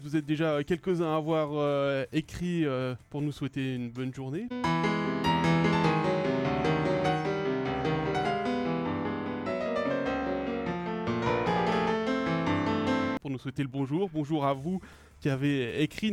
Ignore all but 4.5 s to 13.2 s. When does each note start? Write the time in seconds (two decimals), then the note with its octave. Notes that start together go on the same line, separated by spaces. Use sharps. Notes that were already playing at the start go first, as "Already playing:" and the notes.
Already playing: B3
4.64 E3 B5
4.84 G#3
5.04 C3
5.24 E2 A#5
5.44 E3
5.64 G#3
5.73 A5
5.84 D#3 G#5
6.04 F#3
6.24 C3
6.45 D2
6.65 D#3
6.85 F#3
7.04 D#3 F#5
7.25 G3
7.45 C3
7.65 C#2
7.85 D#3
8.05 G3
8.15 F#5
8.25 G#3 F5
8.45 B3
8.65 E3
8.85 G2
9.05 G#3
9.26 B3
9.46 F#3 E5
9.61 A#3 D#5
9.76 D5
9.85 C#3
9.90 C5
10.06 C#2 C5
10.26 F#3
10.47 A#3
10.66 F3
10.86 A3
11.07 A#2
11.22 A#4
11.26 A#1 B4
11.46 F3 G#4
11.56 G4
11.66 A3
11.72 G#4
11.86 A3 A4
12.07 C4
12.26 E3
12.46 G2
12.66 A3
12.87 C4